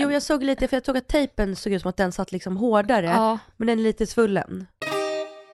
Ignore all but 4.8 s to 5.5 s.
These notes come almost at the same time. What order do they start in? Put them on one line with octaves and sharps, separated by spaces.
D#5 D#4 G4